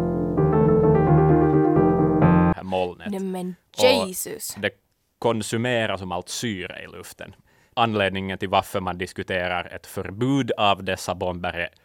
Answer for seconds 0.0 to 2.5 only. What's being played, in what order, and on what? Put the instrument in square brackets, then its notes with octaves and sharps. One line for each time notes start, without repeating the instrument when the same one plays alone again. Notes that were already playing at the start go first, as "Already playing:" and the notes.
Already playing: [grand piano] F1 F4
D3
D#2 G4
A3 A4
F1
A3 A4
D#2 A3 A4
G4
D#2 F4
G4
D#3 F4
G4
D#3 G4
F4
F1 G4
D#3
F2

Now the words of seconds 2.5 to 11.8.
här molnet. Nej men Och Jesus. Det konsumerar som allt syre i luften. Anledningen till varför man diskuterar ett förbud av dessa bomber är